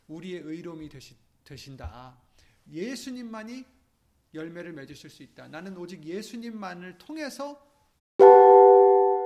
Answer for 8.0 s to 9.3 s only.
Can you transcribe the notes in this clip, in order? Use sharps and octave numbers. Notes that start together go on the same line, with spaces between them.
G4 B4 F#5 A5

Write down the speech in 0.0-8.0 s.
우리의 의로움이 되시, 되신다. 예수님만이 열매를 맺으실 수 있다. 나는 오직 예수님만을 통해서